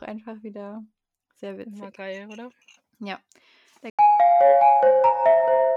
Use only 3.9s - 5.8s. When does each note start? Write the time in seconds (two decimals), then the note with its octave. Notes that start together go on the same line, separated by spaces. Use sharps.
3.99 G#5
4.20 F5
4.41 C#5
4.61 G#5
4.83 C5
5.04 A#5
5.26 E5
5.48 C5